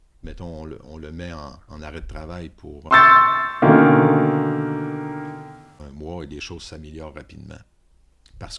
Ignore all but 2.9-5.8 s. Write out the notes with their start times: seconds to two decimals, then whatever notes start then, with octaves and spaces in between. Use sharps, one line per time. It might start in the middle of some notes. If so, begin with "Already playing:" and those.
2.91 C6 C#6 E6 G6 A6 C#7
3.62 B2 D3 D#3 A#3 C#4